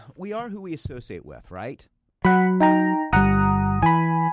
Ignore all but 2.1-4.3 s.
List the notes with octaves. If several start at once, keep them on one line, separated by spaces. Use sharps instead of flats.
F#3 F#5 B5
D#4 G5 A#5
G1 G3 F#5 A#5 D#6
E3 G#5 B5